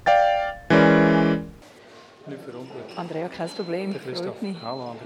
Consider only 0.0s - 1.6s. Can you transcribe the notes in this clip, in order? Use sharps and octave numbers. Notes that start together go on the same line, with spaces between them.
D5 F5 G5 A6
E3 G#3 C#4 A#4 D5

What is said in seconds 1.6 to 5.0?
Nicht verunglückt. Andrea, kein Problem. Christoph. Freut mich. Hallo, Andrea.